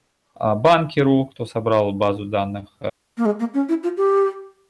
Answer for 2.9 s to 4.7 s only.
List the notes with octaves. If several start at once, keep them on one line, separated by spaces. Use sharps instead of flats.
A#3
G#3
A#3
C#4
E4
F4
G4